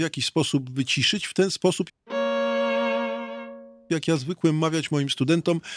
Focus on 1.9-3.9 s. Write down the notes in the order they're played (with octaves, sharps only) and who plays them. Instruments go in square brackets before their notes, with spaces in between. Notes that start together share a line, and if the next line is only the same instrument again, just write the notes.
[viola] A#3 C#5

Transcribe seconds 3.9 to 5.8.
jak ja zwykłem mawiać moim studentom,